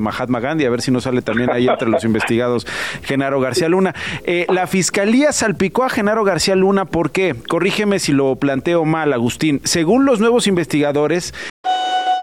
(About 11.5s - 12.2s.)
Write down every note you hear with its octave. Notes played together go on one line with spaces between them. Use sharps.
F#5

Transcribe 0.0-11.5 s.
Mahatma Gandhi, a ver si no sale también ahí entre los investigados Genaro García Luna. Eh, la fiscalía salpicó a Genaro García Luna, ¿por qué? Corrígeme si lo planteo mal, Agustín. Según los nuevos investigadores,